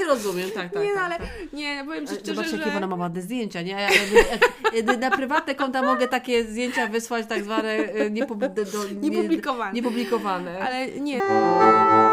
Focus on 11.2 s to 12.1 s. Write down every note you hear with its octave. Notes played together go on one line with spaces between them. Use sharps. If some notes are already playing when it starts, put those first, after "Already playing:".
Already playing: G4
A2
F3
A2 A4
A2
A2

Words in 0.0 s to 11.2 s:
rozumiem, tak, tak. nie, no, tak, ale tak. nie, powiem Ci szczerze, Zobaczcie, że... jakie ona ma ładne zdjęcia, nie? A Ja, jak, na prywatne konta mogę takie zdjęcia wysłać, tak zwane e, niepub, do, nie- Niepublikowane. niepublikowane. Ale nie,